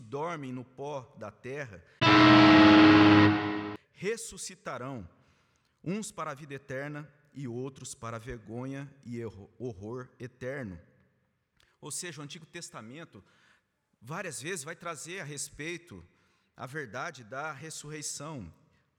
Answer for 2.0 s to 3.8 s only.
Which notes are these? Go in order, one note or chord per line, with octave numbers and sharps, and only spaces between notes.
G#2 E4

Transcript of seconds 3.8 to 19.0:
ressuscitarão, uns para a vida eterna e outros para vergonha e horror eterno. Ou seja, o Antigo Testamento várias vezes vai trazer a respeito a verdade da ressurreição.